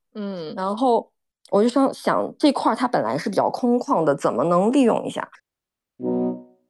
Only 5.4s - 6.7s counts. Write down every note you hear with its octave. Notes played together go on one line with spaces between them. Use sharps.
B2 F#3 B3 D#4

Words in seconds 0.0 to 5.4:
嗯，然后我就想想这块它本来是比较空旷的，怎么能利用一下？